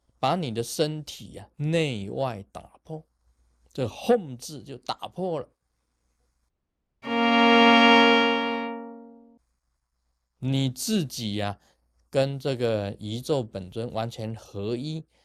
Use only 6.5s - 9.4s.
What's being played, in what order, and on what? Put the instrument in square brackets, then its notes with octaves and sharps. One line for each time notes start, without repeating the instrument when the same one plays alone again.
[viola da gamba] A#3 C#4 A#4